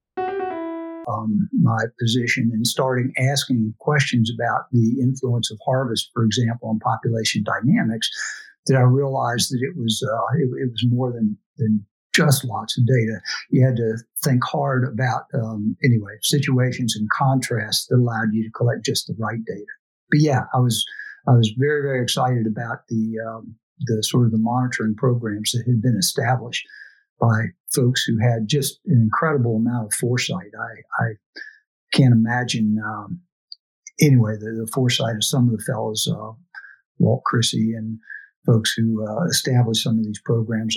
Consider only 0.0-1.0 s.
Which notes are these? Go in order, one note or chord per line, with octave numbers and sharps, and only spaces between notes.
F#4
G4
F#4
E4